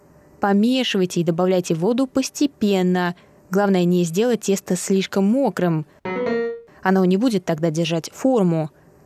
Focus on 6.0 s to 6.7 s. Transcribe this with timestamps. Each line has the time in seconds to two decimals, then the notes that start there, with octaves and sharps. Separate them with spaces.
6.05 F#3
6.16 B3
6.26 A#3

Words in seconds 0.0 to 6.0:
Помешивайте и добавляйте воду постепенно. Главное не сделать тесто слишком мокрым.